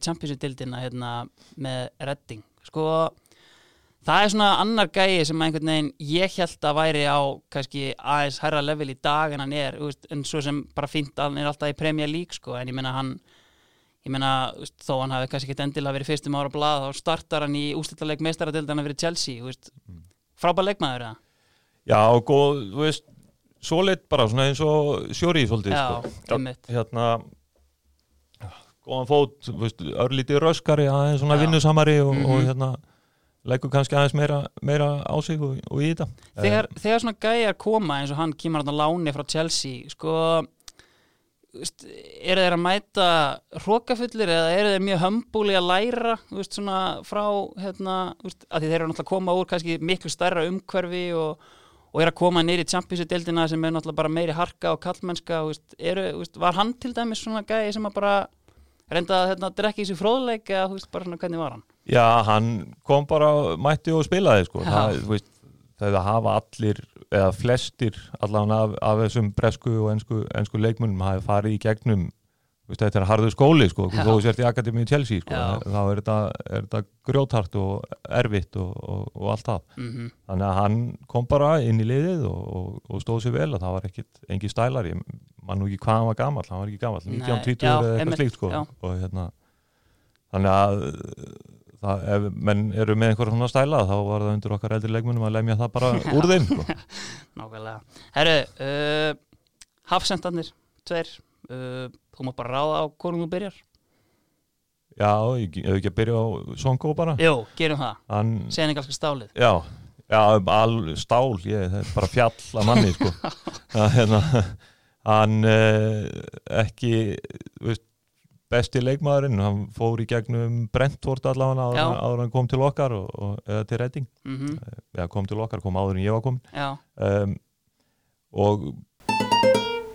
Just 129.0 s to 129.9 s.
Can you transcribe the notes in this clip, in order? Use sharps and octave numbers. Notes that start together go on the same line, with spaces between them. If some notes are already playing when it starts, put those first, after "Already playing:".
A5
B4
A#5
C5
A#4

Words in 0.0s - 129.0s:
í Champions-dildina hérna, með Redding sko, það er svona annar gæi sem einhvern veginn ég held að væri á kannski aðeins hærra level í dag en hann er veist, en svo sem bara fínt hann er alltaf í Premier League sko, en ég meina hann ég meina, þó hann hafi kannski ekki endilega verið fyrstum ára blað, þá startar hann í úrslitaleg meistaradildana fyrir Chelsea veist, frábær leikmaður eða? Já, góð, þú veist svoleitt bara svona eins og sjóri svolítið Já, sko. hérna góðan fót, örlítið röskari aðeins svona Já. vinnusamari og, og Mhm. hérna leggur kannski aðeins meira, meira á sig og, og í þetta þegar, þegar svona gæjar koma eins og hann kemur hann á láni frá Chelsea sko eru þeir að mæta hrókafullir eða eru þeir mjög hömbúli að læra veist, frá hérna, veist, að þeir eru náttúrulega að koma úr kannski miklu stærra umhverfi og, og eru að koma nýri í Champions-deildina sem er náttúrulega bara meiri harka og kallmennska veist, eru, var hann til dæmis svona gæji sem að bara reynda að hérna, drekka í sig fróðleik eða bara svona hvernig var hann Já, hann kom bara mætti og spilaði sko. Það, það hafa allir eða flestir allavega af, af þessum bresku og ensku, ensku leikmunum hafi farið í gegnum veist, þetta er harður skóli sko, þú sért í Akademíu Chelsea sko, þá er þetta, þetta grjóthart og erfitt og, og, og allt það. Mm þannig að hann kom bara inn í liðið og, og, og stóð sér vel og það var ekkit engi stælar, ég man nú ekki hvað hann var gamall, hann var ekki gamall, Nei, 19, 20 já, eða einmitt, eitthvað slíkt sko já. og hérna þannig að það, ef menn eru með einhverja svona stæla þá var það undir okkar eldri leikmunum að lemja það bara úr þeim sko. Nákvæmlega. Herru, uh, hafsendarnir, tveir, uh, þú mátt bara ráða á hvorum þú byrjar. já, ég ef ekki að byrja á Sonko bara Jú, gerum það. hann, Senegalska stálið. já, já, al, stál ég, það er bara fjall að manni sko. að, hérna, hann eh, ekki veist, besti leikmaðurinn hann fór í gegnum Brentford allavega áður, áður hann kom til okkar og, og, eða til Redding, Mm eða kom til okkar kom áður en ég var komin um, og